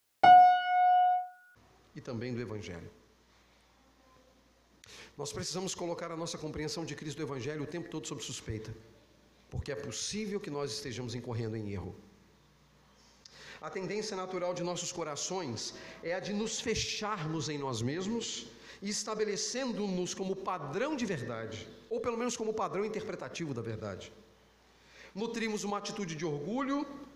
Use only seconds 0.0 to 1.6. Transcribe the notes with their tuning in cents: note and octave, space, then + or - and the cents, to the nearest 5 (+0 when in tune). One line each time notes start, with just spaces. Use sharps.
F#5 -35